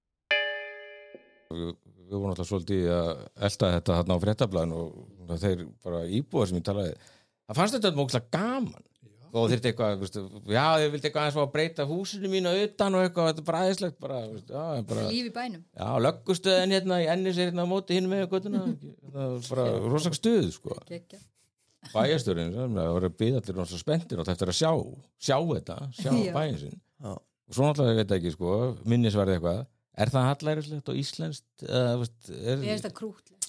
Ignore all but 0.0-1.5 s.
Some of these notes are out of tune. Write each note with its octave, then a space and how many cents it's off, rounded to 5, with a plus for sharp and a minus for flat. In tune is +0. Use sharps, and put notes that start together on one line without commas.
G#4 +0 D5 +0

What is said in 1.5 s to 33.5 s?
Við, vorum náttúrulega svolítið að elda þetta þarna á fréttablaðin og þeir bara íbúar sem ég talaði það fannst þetta mókslega gaman. Og þeir eitthvað, já þeir vildi eitthvað aðeins fá að breyta húsinu mínu utan og eitthvað, þetta er bara aðeinslegt bara, já, bara, líf í bænum. Já, löggustöðin hérna í ennis er hérna á móti hinn með það var bara rosak stuð, sko. Gekja. Bæjastörin, það voru byðallir rosa spenntir og þetta er að sjá, sjá þetta sjá Já. og svo náttúrulega, ég veit ekki, sko, minnisverði eitthvað. Er það hallærislegt og íslenskt eða, veist, er, það krútlegt.